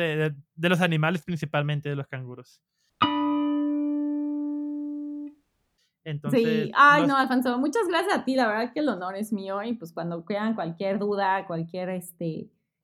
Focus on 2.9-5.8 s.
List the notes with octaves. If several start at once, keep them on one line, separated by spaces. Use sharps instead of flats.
D4 B5 D#6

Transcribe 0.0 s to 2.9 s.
De, de, los animales principalmente, de los canguros.